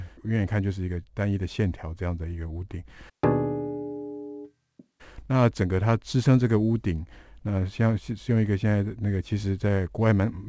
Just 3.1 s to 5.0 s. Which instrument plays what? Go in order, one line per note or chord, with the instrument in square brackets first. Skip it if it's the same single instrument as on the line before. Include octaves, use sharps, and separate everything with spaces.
[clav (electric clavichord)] D#2 B2 [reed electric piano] D4 G#4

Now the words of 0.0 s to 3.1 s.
远远看就是一个单一的线条这样的一个屋顶，